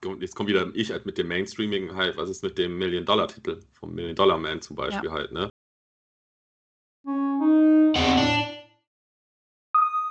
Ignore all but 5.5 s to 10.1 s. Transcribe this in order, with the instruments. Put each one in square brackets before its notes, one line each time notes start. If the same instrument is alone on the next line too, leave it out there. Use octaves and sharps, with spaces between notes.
[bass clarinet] C#4
D#4
[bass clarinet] E2 [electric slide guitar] C4 D#5 F#5
[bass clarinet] A2 [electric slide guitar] D4
[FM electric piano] D#6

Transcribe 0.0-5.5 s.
jetzt kommt wieder ich halt mit dem Mainstreaming halt, was ist mit dem Million-Dollar-Titel vom Million-Dollar-Man zum Beispiel ja, halt, ne?